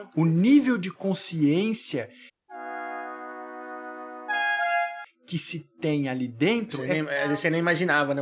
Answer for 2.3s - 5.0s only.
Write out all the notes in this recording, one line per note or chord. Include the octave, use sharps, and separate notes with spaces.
B3 D#4 F#4 F5 G#5
F5 G#5
F5 G#5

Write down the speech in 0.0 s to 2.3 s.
o nível de consciência